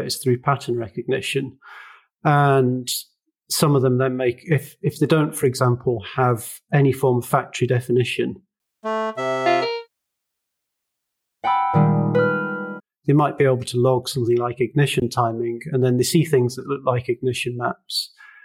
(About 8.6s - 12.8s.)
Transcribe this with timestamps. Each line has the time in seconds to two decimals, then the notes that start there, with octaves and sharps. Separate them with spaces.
8.84 A3
9.17 C3 E5
9.46 F4
9.62 A#4
11.44 F#5 G5 A5 B5 E6
11.73 A#2 D#3 G3 G#3
12.15 B4 F6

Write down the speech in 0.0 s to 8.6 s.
it is through pattern recognition. And some of them then make, if, if they don't, for example, have any form of factory definition,